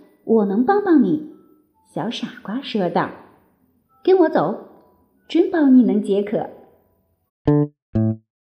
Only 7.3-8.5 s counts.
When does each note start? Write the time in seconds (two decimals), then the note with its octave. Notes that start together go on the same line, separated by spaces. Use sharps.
7.47 D3
7.95 A2